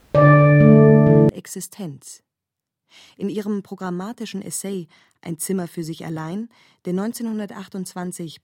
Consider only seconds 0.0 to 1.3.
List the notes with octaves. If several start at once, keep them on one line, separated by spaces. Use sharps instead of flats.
D3 D5
A3
E3